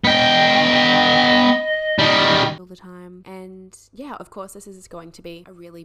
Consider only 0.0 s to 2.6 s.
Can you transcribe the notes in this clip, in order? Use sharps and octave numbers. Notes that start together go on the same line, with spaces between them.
B3 D#5 G5
D#3 G3